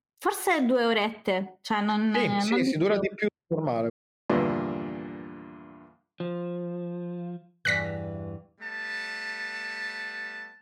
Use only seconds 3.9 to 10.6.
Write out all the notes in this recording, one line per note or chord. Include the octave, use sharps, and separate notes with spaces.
E2 G2 A#2 D3 F3 B4
F3
E2 G2 E3 F#6 A#6 B6
G3 A3 B3 A5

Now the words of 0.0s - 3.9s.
forse due orette, cioè non, Sì, eh, sì, non si di dura di più normale